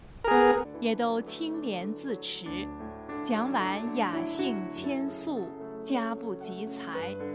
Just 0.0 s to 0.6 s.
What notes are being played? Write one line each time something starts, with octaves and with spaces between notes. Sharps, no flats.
B3 G#4 A#4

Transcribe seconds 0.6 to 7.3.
也都清廉自持。蒋琬雅性谦素，家不积财，